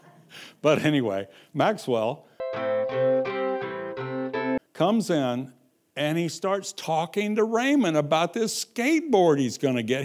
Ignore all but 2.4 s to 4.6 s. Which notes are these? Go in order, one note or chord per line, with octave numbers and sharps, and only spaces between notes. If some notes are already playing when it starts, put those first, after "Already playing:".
Already playing: C5 E5
A2 E3 A3 C4
C3 A3 C4
D3 G3 C4 G4 C5
A2 E3 G3 C4
C3 E3 A3 C4
C3 E3 C4 E4 A4